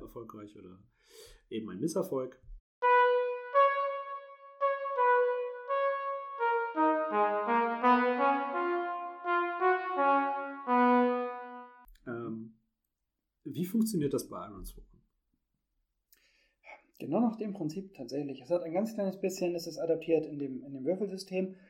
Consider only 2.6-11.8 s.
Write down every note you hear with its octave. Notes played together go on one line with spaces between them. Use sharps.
B4
C#5
C#5
B4
C#5
A#4
D#4
G#3
A#3
B3
C#4
F4
F4
F#4
C#4
B3